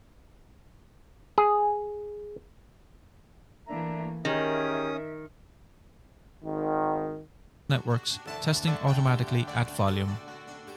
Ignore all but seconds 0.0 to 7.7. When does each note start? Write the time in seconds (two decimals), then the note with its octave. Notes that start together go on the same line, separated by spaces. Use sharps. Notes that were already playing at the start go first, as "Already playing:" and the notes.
1.38 G#4
3.68 E3 A3 A#3 D4 E5 A#5
4.25 D#3 C#4 G4 G#4 A#4 E5 D#6
6.43 G#1 D#3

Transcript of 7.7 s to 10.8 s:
networks, testing automatically at volume.